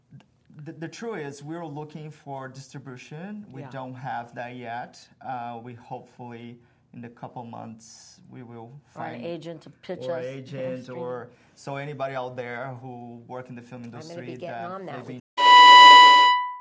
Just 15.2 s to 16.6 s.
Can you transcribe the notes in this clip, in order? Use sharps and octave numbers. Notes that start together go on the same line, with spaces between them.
B5